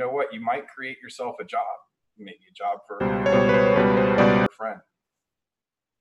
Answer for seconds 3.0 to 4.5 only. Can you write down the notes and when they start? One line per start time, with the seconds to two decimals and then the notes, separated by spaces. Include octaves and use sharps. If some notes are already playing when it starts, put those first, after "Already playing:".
Already playing: C#2 B2 G3 C5
3.26 C#5
3.32 C#2 B2 G3 C5
3.49 B4
3.54 C5
3.76 C#2 B2 G3 B4
3.97 C5
4.18 C#2 B2 G3 D5